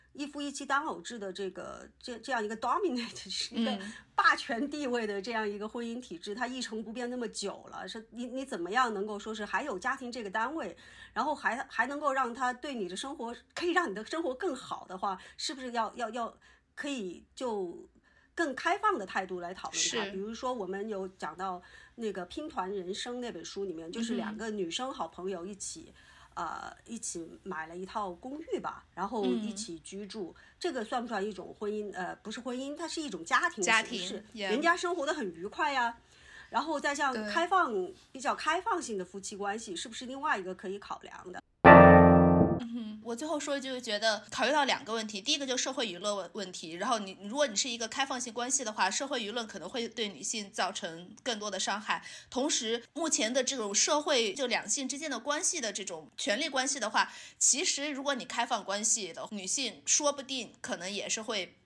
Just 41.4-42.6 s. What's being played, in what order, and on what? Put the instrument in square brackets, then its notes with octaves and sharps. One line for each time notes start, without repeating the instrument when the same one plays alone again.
[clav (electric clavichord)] F2 D#3 D5 E5 A5 A#5